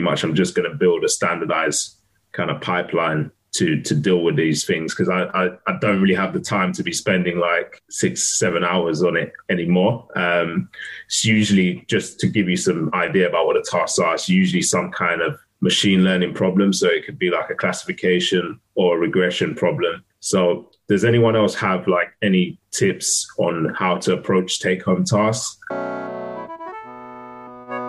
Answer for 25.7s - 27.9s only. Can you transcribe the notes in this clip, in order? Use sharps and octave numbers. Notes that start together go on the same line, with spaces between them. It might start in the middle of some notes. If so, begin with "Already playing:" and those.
Already playing: B2 F#3 A3 C#4
E4
E4
E4
F#4
A4
B2 B3
C#5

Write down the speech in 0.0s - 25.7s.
much I'm just going to build a standardized kind of pipeline to to deal with these things because I, I, I don't really have the time to be spending like six seven hours on it anymore. Um, it's usually just to give you some idea about what the tasks are. It's usually some kind of machine learning problem, so it could be like a classification or a regression problem. So does anyone else have like any tips on how to approach take home tasks